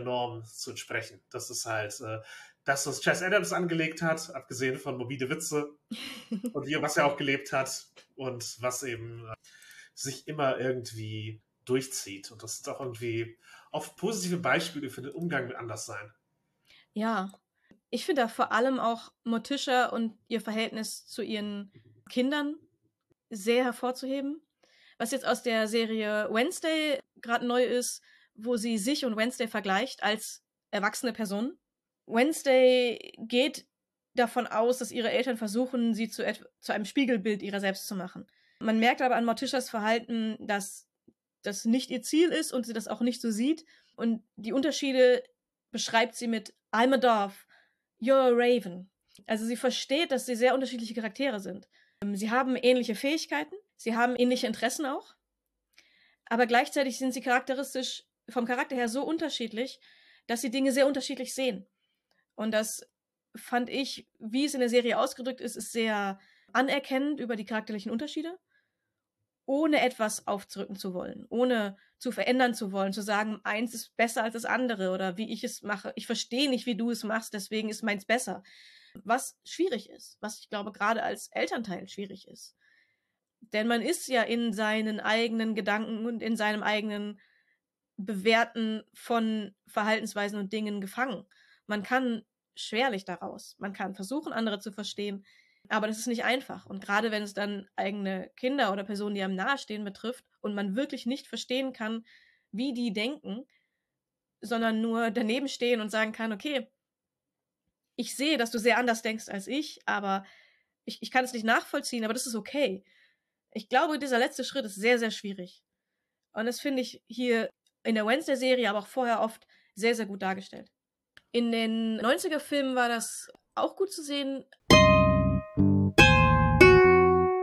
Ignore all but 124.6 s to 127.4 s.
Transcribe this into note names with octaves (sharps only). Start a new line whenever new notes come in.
C2 F#2 D#5 C6
G2 D3
A1 D#2 C5 G#5
F#4
F2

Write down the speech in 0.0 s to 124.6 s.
Norm zu entsprechen. Das ist halt äh, das, was Chess Adams angelegt hat, abgesehen von mobile Witze und wie, was er auch gelebt hat und was eben äh, sich immer irgendwie durchzieht. Und das ist auch irgendwie oft positive Beispiele für den Umgang mit Anderssein. Ja, ich finde da vor allem auch Morticia und ihr Verhältnis zu ihren Kindern sehr hervorzuheben. Was jetzt aus der Serie Wednesday gerade neu ist, wo sie sich und Wednesday vergleicht als erwachsene Person. Wednesday geht davon aus, dass ihre Eltern versuchen, sie zu, zu einem Spiegelbild ihrer selbst zu machen. Man merkt aber an Morticias Verhalten, dass das nicht ihr Ziel ist und sie das auch nicht so sieht. Und die Unterschiede beschreibt sie mit I'm a dove, you're a raven. Also sie versteht, dass sie sehr unterschiedliche Charaktere sind. Ähm, sie haben ähnliche Fähigkeiten, sie haben ähnliche Interessen auch, aber gleichzeitig sind sie charakteristisch vom Charakter her so unterschiedlich, dass sie Dinge sehr unterschiedlich sehen. Und das fand ich, wie es in der Serie ausgedrückt ist, ist sehr anerkennend über die charakterlichen Unterschiede ohne etwas aufzurücken zu wollen, ohne zu verändern zu wollen, zu sagen, eins ist besser als das andere oder wie ich es mache. Ich verstehe nicht, wie du es machst, deswegen ist meins besser. Was schwierig ist, was ich glaube gerade als Elternteil schwierig ist. Denn man ist ja in seinen eigenen Gedanken und in seinem eigenen Bewerten von Verhaltensweisen und Dingen gefangen. Man kann schwerlich daraus. Man kann versuchen, andere zu verstehen, aber das ist nicht einfach. Und gerade wenn es dann eigene Kinder oder Personen, die einem nahestehen, betrifft und man wirklich nicht verstehen kann, wie die denken, sondern nur daneben stehen und sagen kann, okay, ich sehe, dass du sehr anders denkst als ich, aber ich, ich kann es nicht nachvollziehen, aber das ist okay. Ich glaube, dieser letzte Schritt ist sehr, sehr schwierig. Und das finde ich hier in der Wednesday-Serie, aber auch vorher oft sehr, sehr gut dargestellt. In den 90er-Filmen war das auch gut zu sehen,